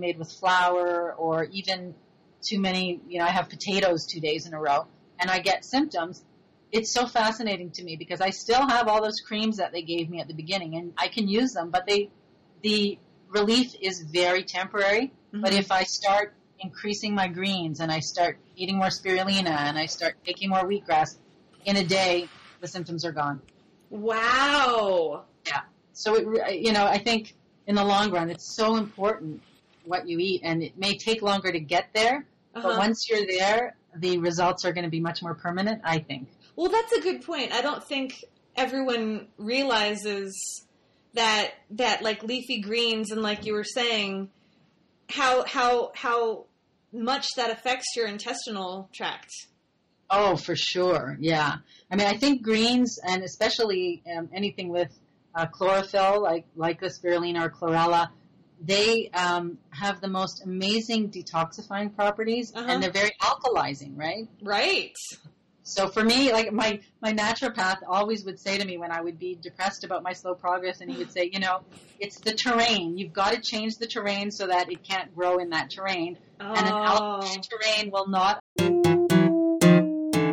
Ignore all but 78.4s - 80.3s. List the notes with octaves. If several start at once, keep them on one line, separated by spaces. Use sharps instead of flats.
F3 G3 F4
E3 F#3
E3 F#3 E4
D#3 F3 D#4
D3 E3